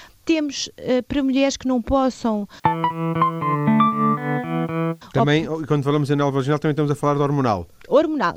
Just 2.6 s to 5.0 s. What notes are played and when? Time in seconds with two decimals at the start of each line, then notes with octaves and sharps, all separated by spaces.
2.65 E3 A5
2.84 B5
2.90 E3
3.15 E3
3.22 C6
3.41 D3 C6
3.67 A3
3.80 D6
3.92 D3
4.17 B3
4.44 E3
4.69 E3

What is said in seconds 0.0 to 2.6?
temos uh, para mulheres que não possam.